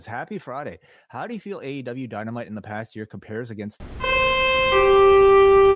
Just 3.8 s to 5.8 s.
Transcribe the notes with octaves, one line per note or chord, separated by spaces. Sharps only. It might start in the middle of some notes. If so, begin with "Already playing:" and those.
C5
G4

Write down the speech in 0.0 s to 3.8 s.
Happy Friday. How do you feel AEW Dynamite in the past year compares against